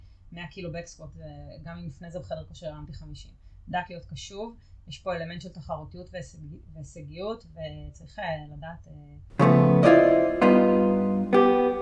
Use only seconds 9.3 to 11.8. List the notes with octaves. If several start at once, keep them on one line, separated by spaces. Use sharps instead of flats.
C#3 F3 A3 B3
E4 F4 A4 C5 D5 D#5
G2 B3 D#4 F4
B3 G4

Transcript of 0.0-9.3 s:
100 אה, קילו בקסקוט, גם אם לפני זה בחדר כושר הרמתי 50. דק להיות קשוב, יש פה אלמנט של תחרותיות והישגיות וצריך אה, לדעת אה,